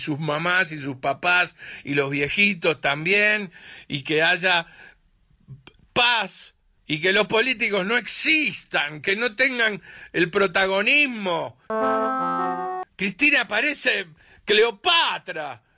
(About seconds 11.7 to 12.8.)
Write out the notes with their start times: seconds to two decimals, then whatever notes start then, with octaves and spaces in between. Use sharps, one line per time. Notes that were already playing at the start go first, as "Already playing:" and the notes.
Already playing: A3
11.81 C4
12.00 C4
12.20 F3
12.38 F#4
12.57 F#4